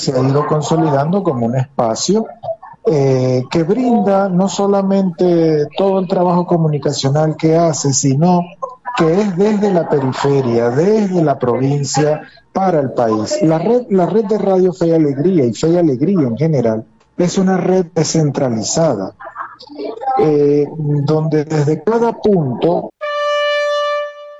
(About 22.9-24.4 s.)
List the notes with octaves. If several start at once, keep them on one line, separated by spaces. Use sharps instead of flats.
D5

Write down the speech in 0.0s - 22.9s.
se ha ido consolidando como un espacio eh, que brinda no solamente todo el trabajo comunicacional que hace, sino que es desde la periferia, desde la provincia para el país. La red, la red de Radio Fe y Alegría y Fe y Alegría en general es una red descentralizada, eh, donde desde cada punto